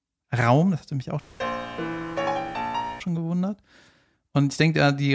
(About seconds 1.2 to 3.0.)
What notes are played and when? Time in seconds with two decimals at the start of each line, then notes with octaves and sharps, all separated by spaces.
1.40 A#1 C5
1.78 E3
2.17 A#1 C#5
2.27 G#5
2.36 G5
2.55 A#1 A5
2.74 A#5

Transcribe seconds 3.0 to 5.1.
schon gewundert. Und ich denke, die